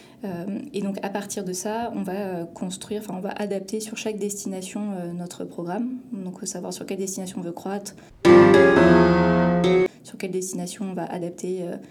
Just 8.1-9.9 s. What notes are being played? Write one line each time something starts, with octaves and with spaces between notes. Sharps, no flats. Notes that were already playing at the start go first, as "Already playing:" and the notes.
G#1 F3 G3 G4
C#4 G#4
E2 F3 E4
F#3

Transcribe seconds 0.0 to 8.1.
Euh, et donc à partir de ça, on va construire, enfin on va adapter sur chaque destination notre programme. Donc savoir sur quelle destination on veut croître,